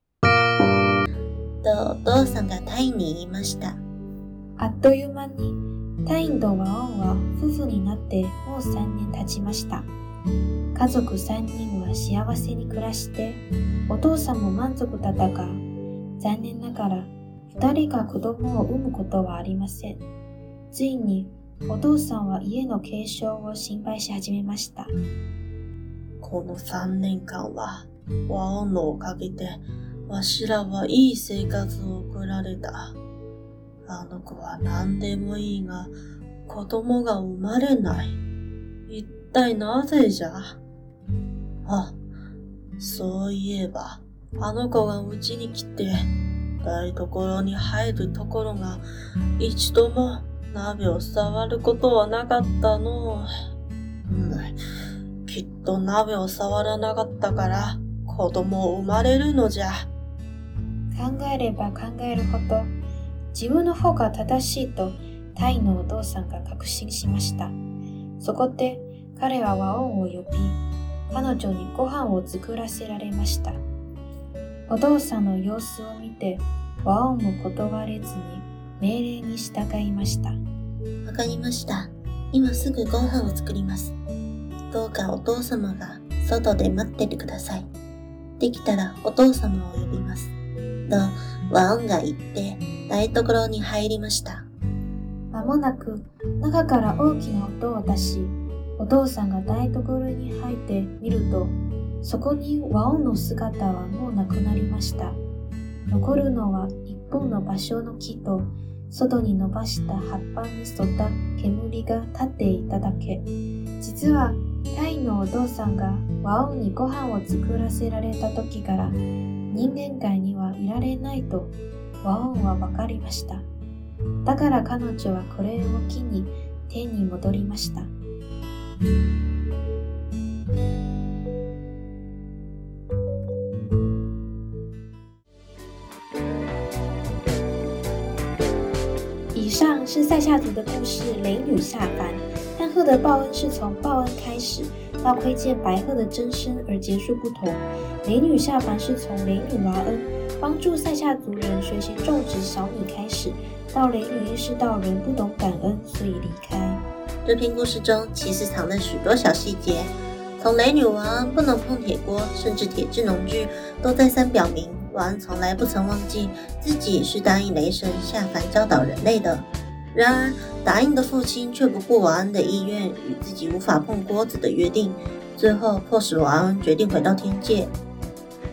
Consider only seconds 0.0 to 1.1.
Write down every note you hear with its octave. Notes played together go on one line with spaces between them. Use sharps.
A#2 A#3 D6 F6 A#6 D7
G2 G3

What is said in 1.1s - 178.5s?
とお父さんがタイに言いました。あっという間に、タインとワオンは夫婦になってもう3年経ちました。家族3人は幸せに暮らして、お父さんも満足だったが、残念ながら 2人が子供を産むことはありません。ついにお父さんは家の継承を心配し始めました。この3年間は、ワンのおかげで、わしらはいい生活を送られた。あの子は何でもいいが、子供が生まれない。一体なぜじゃ？あ、そういえば、あの子がうちに来て、台所に入るところが、一度も鍋を触ることはなかったの。うんきっと鍋を触らなかったから子供生まれるのじゃ。考えれば考えるほど、自分の方が正しいとタイのお父さんが確信しました。そこで彼はワオンを呼び、彼女にご飯を作らせられました。お父さんの様子を見て、ワオンも断れずに命令に従いました。わかりました。今すぐご飯を作ります。どうかお父様が外で待っててください。できたらお父様を呼びます。と、ワオンが言って台所に入りました。まもなく中から大きな音を出し、お父さんが台所に入ってみると、そこにワオンの姿はもうなくなりました。残るのは一本の芭蕉の木と、外に伸ばした葉っぱに沿った煙が立っていただけ。実は、タイのお父さんがワオにご飯を作らせられた時から、人間界にはいられないとワオは分かりました。だから彼女はこれを機に天に戻りました。以上是塞夏族的故事《雷女下凡》，但鹤的报恩是从报恩开始，到窥见白鹤的真身而结束不同。雷女下凡是从雷女娃恩帮助塞夏族人学习种植小米开始，到雷女意识到人不懂感恩，所以离开。这篇故事中其实藏了许多小细节，从雷女王恩不能碰铁锅，甚至铁制农具，都再三表明王安从来不曾忘记自己是答应雷神下凡教导人类的。然而，答应的父亲却不顾王恩的意愿与自己无法碰锅子的约定，最后迫使王恩决定回到天界。